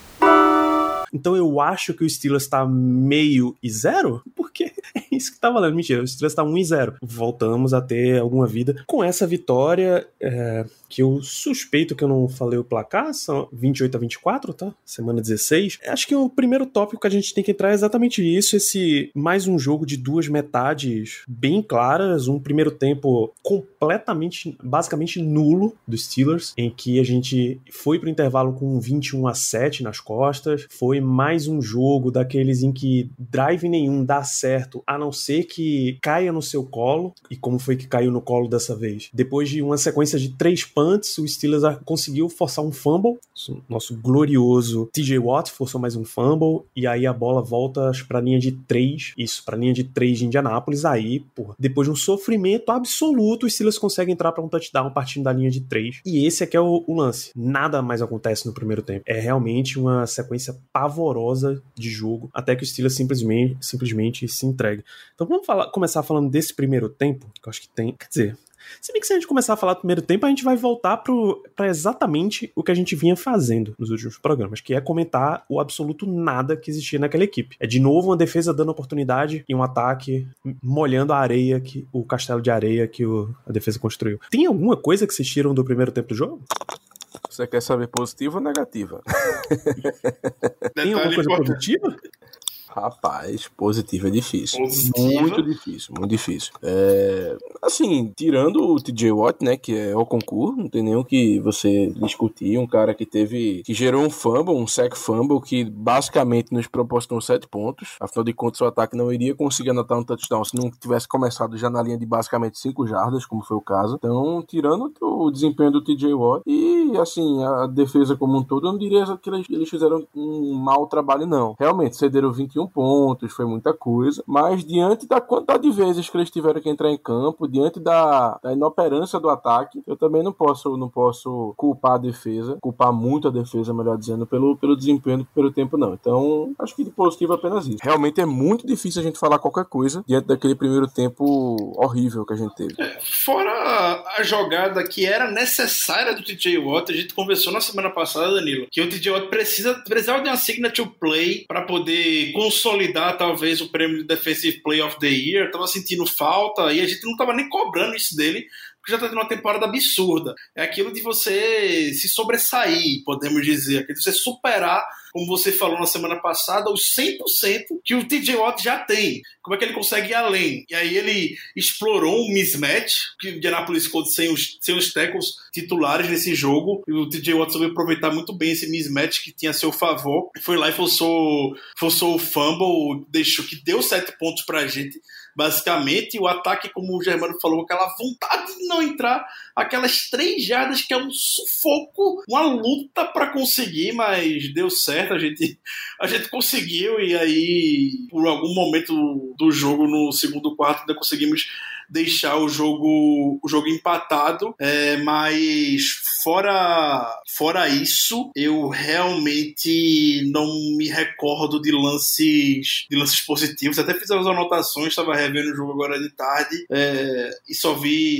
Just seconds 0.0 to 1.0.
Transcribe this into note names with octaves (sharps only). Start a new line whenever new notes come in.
D#4 F4 G4 D5 E5 F#5 B5